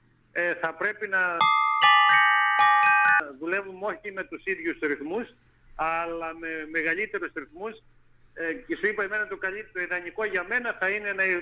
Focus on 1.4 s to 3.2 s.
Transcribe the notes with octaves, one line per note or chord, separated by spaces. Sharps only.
A5 D6 D#6 C7
G#5 D6 A6 B6 F7 F#7
G6 A#6 C#7
G#5 D6 A#6
G6 D#7
F#6 A6